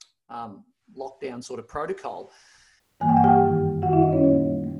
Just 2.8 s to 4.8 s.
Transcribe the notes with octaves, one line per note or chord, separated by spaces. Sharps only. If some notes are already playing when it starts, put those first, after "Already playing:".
G2 E3 G3 A#3 G#5
G5
F#5
G4 G5
F#2 D#3 G3
F#2 D#3 G3 F#4 F#5
E4 E5
D#4 D#5
C#4 C#5
A#2 G3 A#3
A3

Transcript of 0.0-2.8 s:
um, lockdown sort of protocol,